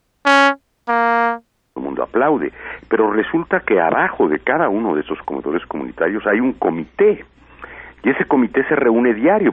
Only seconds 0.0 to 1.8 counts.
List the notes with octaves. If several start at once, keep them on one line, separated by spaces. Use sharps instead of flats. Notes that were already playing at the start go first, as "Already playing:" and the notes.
C#4
A#3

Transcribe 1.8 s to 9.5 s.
el mundo aplaude, pero resulta que abajo de cada uno de esos comedores comunitarios hay un comité y ese comité se reúne diario